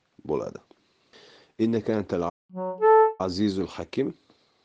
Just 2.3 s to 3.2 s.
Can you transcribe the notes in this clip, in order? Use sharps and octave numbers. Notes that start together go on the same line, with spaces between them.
F#3
A4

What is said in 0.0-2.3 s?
bo'ladi. Innakantal